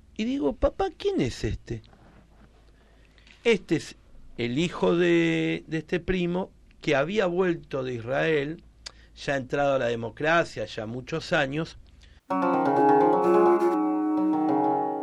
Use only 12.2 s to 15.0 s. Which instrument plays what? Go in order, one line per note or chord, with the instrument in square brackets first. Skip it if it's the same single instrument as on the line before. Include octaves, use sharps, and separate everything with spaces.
[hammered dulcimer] F#3 [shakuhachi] C#4
[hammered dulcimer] F3
D#3
C#3
[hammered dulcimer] C#3 [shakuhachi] F4
[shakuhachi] D#4
[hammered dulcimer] D#3
F3
F#3
[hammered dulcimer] F#3 [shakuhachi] F4
[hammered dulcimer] G#3
F#3
[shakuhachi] F4
F4
D#4
[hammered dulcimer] F#3
D#3
C#3
D#3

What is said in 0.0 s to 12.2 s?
digo, papá, ¿quién es este? Este es el hijo de, este primo que había vuelto de Israel, ya entrado a la democracia, ya muchos años,